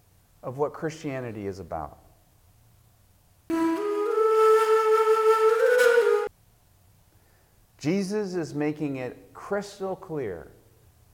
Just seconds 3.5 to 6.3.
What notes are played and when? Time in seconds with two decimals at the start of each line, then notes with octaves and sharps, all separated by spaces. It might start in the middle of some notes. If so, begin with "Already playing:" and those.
Already playing: E4
3.77 G#4
4.06 A#4
4.11 A4
5.49 A#4
5.60 C5
5.67 B4
5.78 B4
5.84 A#4
6.01 G#4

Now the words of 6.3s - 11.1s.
Jesus is making it crystal clear